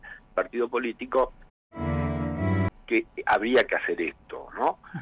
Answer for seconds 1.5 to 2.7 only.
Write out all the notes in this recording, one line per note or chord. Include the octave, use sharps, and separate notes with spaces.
E2 D3 A#3 E4
G2 F#3 C#4 E4